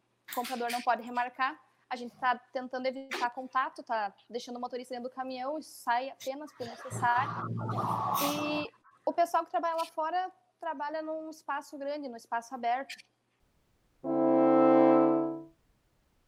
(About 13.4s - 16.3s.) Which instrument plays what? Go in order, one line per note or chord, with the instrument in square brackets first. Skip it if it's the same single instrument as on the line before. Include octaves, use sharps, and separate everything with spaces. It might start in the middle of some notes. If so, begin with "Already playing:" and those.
[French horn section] D3 C4 E4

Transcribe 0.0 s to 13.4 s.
comprador não pode remarcar, a gente está tentando evitar contato, está deixando o motorista dentro do caminhão e sai apenas por necessário. E o pessoal que trabalha lá fora trabalha num espaço grande, num espaço aberto.